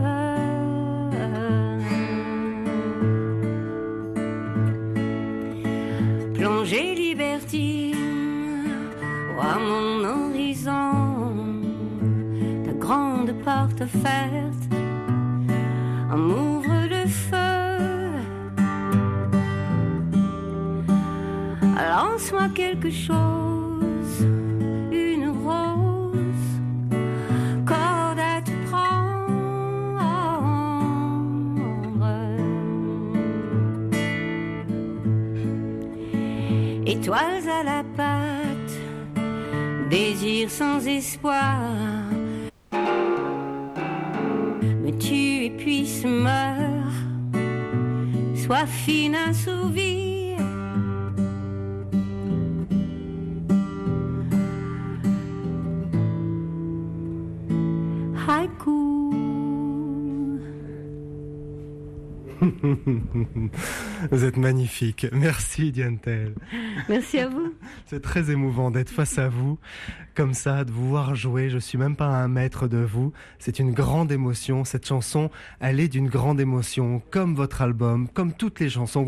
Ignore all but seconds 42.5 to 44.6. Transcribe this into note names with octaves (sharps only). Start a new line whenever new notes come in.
G#3 F4 D5 G#5 A#5
F4 G4 A#4 D5
C#3
D#3 F#3 E4
A#2 C#3 G#3 A3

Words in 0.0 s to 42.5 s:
porte offerte, on m'ouvre le feu. Lance-moi quelque chose, une rose, corde à te prendre. Étoiles à la pâte, désir sans espoir